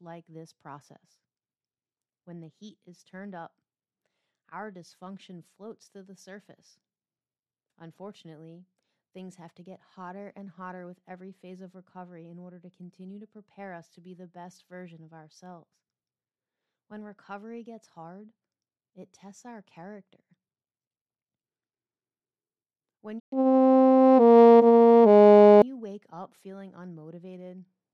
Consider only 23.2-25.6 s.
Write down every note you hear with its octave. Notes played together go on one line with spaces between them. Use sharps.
C4
A#3
A#3
G#3